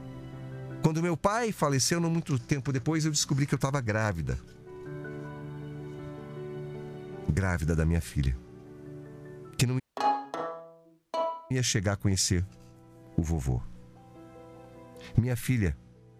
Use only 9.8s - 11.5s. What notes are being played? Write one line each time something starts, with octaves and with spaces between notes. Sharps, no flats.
C#3 G#4
E3
E4